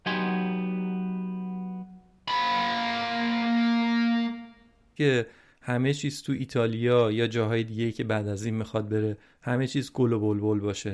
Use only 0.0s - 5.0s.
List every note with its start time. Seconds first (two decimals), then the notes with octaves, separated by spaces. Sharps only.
0.06 F#3 B3 D#4 G4 G#5 C6
2.28 A#3 B5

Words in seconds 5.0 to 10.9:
که همه چیز تو ایتالیا یا جاهای دیگه که بعد از این می‌خواد بره همه چیز گل و بلبل باشه.